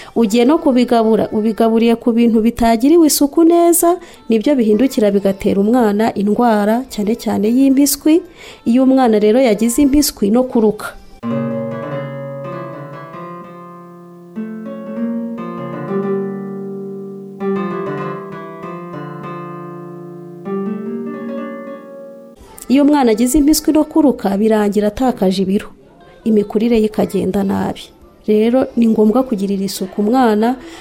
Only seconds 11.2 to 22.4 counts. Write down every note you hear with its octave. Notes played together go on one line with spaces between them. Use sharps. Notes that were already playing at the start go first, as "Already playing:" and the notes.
A#2
C#3
C#3
E3
D3
C#3
F3
E3
D3
E3
F3
F3
A3
C#4
A3
A#3
F3
C#3
D3
G3
G3
G3
F3
E3
D3
E3 F3
E3
F3
D3
F3
G3
A3
A#3
D4
C#4
A#3
C#4
D4
C#4